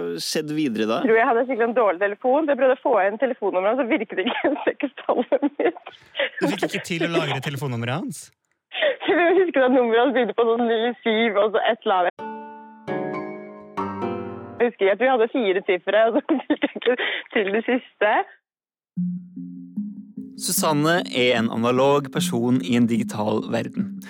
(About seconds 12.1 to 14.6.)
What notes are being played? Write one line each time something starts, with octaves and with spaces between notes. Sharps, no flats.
A3 D4
D3 D#3 F#3 G#3
D#3 C6 C#7
G2 C5 A#5 C#6 E6
A#2 B3 C4 F4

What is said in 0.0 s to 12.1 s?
skjedde videre da? Jeg tror jeg hadde skikkelig en dårlig telefon, så jeg prøvde å få inn telefonnummeret, og så virket det ikke sekkerstallet mitt. Du fikk ikke til å lagre telefonnummeret hans? Jeg husker at nummeret hans begynte på sånn 97, og så et eller annet.